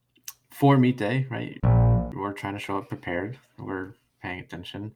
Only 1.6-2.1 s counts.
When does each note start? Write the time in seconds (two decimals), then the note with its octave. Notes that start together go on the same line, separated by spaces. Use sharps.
1.64 A#1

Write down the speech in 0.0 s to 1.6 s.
for meet day, right?